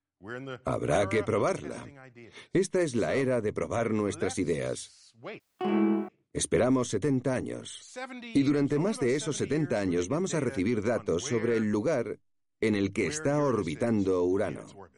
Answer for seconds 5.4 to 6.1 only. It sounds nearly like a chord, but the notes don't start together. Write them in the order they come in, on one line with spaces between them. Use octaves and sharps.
F#4 G#3 E4 A3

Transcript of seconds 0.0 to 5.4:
Habrá que probarla. Esta es la era de probar nuestras ideas.